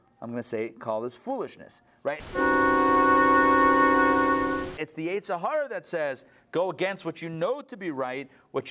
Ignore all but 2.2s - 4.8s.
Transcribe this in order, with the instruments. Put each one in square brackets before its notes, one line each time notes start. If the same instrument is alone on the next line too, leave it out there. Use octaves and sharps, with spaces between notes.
[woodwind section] G2 C4 C#4 D#4 F#4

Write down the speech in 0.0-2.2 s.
I'm going to say, call this foolishness. Right?